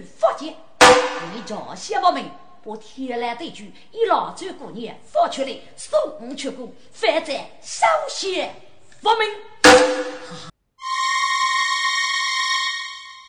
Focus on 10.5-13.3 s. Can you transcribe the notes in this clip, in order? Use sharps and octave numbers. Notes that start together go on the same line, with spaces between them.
C6 C#6 A#6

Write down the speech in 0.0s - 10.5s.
福建，你叫谢宝明我天来对句一老走过年放出来送出宫，反正小谢福明，